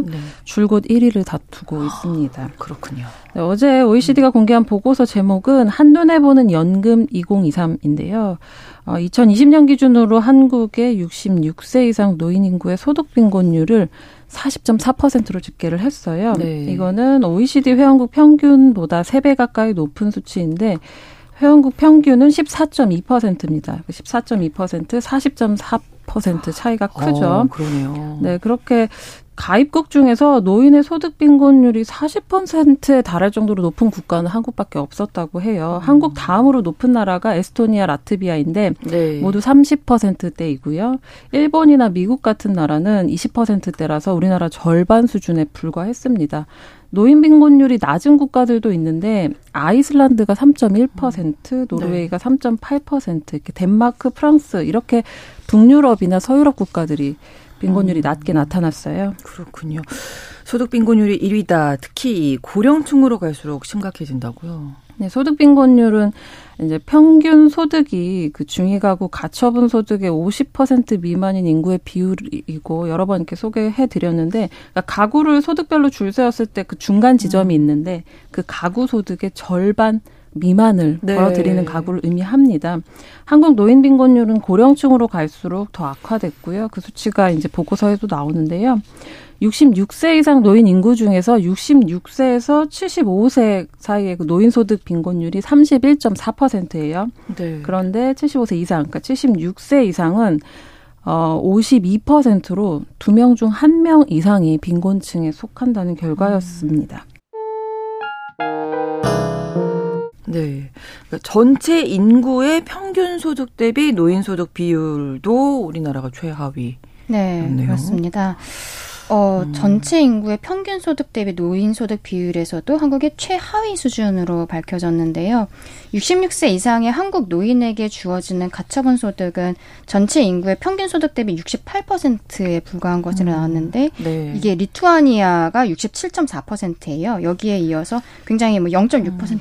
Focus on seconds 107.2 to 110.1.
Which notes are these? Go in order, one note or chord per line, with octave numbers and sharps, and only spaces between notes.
A4
G#5 F6
D#3 F5 G#5
B4 G5
C2 D3 E3 G#4 F5
F3 A#4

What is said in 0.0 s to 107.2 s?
네. 줄곧 1위를 다투고 있습니다. 그렇군요. 네, 어제 OECD가 공개한 보고서 제목은 한눈에 보는 연금 2023인데요. 어, 2020년 기준으로 한국의 66세 이상 노인 인구의 소득 빈곤율을 40.4%로 집계를 했어요. 네. 이거는 OECD 회원국 평균보다 3배 가까이 높은 수치인데 회원국 평균은 14.2%입니다. 14.2% 40.4% 차이가 크죠. 어, 그러네요. 네, 그렇게 가입국 중에서 노인의 소득 빈곤율이 40%에 달할 정도로 높은 국가는 한국밖에 없었다고 해요. 음. 한국 다음으로 높은 나라가 에스토니아, 라트비아인데 네. 모두 30%대이고요. 일본이나 미국 같은 나라는 20%대라서 우리나라 절반 수준에 불과했습니다. 노인 빈곤율이 낮은 국가들도 있는데 아이슬란드가 3.1%, 노르웨이가 네. 3.8%, 이렇게 덴마크, 프랑스 이렇게 북유럽이나 서유럽 국가들이 빈곤율이 음. 낮게 나타났어요. 그렇군요. 소득 빈곤율이 1위다. 특히 고령층으로 갈수록 심각해진다고요. 네, 소득 빈곤율은 이제 평균 소득이 그 중위 가구 가처분 소득의 50% 미만인 인구의 비율이고 여러 번 이렇게 소개해 드렸는데 그러니까 가구를 소득별로 줄 세웠을 때 그 중간 지점이 음. 있는데 그 가구 소득의 절반 미만을 네. 벌어들이는 가구를 의미합니다. 한국 노인 빈곤율은 고령층으로 갈수록 더 악화됐고요. 그 수치가 이제 보고서에도 나오는데요. 66세 이상 노인 인구 중에서 66세에서 75세 사이의 그 노인 소득 빈곤율이 31.4%예요. 네. 그런데 75세 이상, 그러니까 76세 이상은 어 52%로 두 명 중 한 명 이상이 빈곤층에 속한다는 결과였습니다.